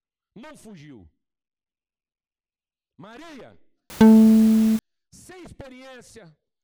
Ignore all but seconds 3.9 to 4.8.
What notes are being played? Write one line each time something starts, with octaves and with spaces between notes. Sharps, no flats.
A3